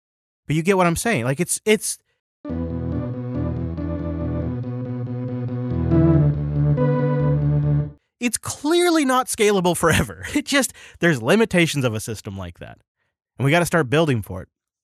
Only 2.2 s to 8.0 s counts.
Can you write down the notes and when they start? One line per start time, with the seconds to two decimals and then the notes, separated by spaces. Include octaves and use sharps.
2.45 D4
2.49 E2 B3
2.70 B2
2.92 B2 D4
3.14 B2
3.35 E2 D4
3.56 E2
3.78 E2 D4
3.99 E2
4.21 B2
4.42 B2
4.63 B2
4.85 B2
5.07 B2
5.28 B2
5.48 B2
5.70 E2
5.91 D3 E3 E4
6.14 D2
6.34 D2
6.56 D3
6.77 D3 B3 B4
6.99 D3
7.20 D2
7.42 D3
7.63 D2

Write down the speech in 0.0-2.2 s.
But you get what I'm saying. Like it's it's